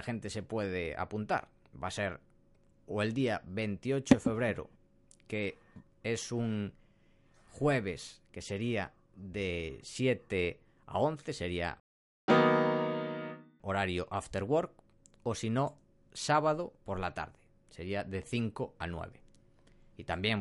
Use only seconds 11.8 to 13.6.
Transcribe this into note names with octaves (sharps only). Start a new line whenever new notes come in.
D#3 F#3 A#3 B3 D#4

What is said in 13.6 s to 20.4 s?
horario after work o si no sábado por la tarde sería de 5 a 9 y también